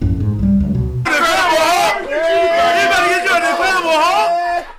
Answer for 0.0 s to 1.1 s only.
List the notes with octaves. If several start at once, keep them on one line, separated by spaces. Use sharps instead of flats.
A#1 F#2 A2
G#2
C2 G3
C#2 F#3
B2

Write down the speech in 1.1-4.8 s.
better get you an incredible Hulk.